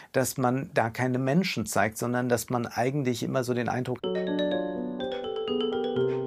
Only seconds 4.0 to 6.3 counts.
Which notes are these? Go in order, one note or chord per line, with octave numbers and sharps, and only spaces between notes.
F#3 A4
D#5
D4 C#5
D5
F4 C#5
B3
G4 C5
B4
G4 A4
A4
B3 G#4
A4
G4 A#4
B4
C3 A#4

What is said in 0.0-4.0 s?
dass man da keine Menschen zeigt, sondern dass man eigentlich immer so den Eindruck